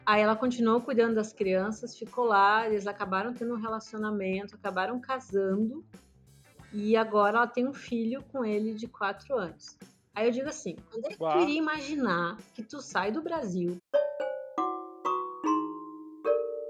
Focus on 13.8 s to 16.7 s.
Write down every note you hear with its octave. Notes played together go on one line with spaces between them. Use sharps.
C#5 D5 E5 A5
C5 G#5
E4 F#4 F#5 D6
F#4 B4 A#5 C#6 D#6
D#4 E4 G#4 A#5 C6
G4 A4 A#4 D5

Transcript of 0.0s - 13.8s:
Aí ela continuou cuidando das crianças, ficou lá, eles acabaram tendo um relacionamento, acabaram casando. E agora ela tem um filho com ele de quatro anos. Aí eu digo assim, quando é que tu iria imaginar que tu sai do Brasil